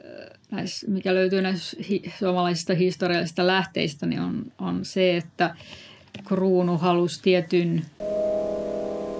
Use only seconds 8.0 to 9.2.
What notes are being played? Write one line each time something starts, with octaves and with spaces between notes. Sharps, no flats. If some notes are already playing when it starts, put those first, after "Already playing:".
Already playing: G2 E3 G#3 C4 D#5
D5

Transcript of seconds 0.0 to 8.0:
mikä löytyy näistä suomalaisista historiallisista lähteistä, niin on, on se, että kruunu halusi tietyn